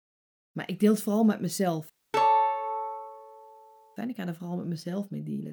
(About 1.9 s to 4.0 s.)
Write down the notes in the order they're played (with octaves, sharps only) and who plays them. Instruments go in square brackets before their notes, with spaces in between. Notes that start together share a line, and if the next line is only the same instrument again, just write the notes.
[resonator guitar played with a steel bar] A4 C#5